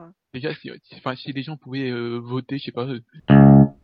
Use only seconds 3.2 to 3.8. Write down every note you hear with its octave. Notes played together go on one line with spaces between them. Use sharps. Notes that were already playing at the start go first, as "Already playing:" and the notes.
C#2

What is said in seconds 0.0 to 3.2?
déjà, si, enfin, si les gens pouvaient euh, voter, je sais pas, euh,